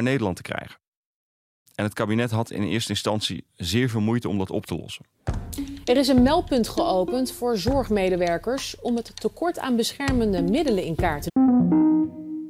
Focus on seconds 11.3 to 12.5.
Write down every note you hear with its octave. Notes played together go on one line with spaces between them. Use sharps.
C4
B3
F3
D#4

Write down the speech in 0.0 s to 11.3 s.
Nederland te krijgen. En het kabinet had in eerste instantie zeer veel moeite om dat op te lossen. Er is een meldpunt geopend voor zorgmedewerkers om het tekort aan beschermende middelen in kaart te